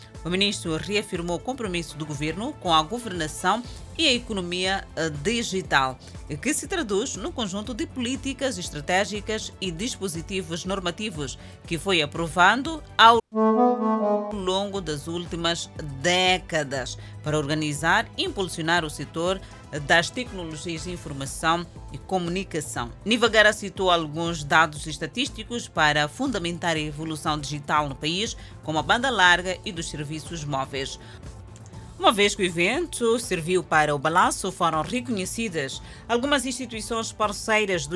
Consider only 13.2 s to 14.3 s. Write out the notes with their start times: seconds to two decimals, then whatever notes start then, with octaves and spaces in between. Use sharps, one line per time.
13.34 A3
13.56 B3
13.78 A3
13.99 G#3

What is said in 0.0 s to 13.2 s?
O ministro reafirmou o compromisso do governo com a governação e a economia eh, digital, que se traduz no conjunto de políticas estratégicas e dispositivos normativos que foi aprovando ao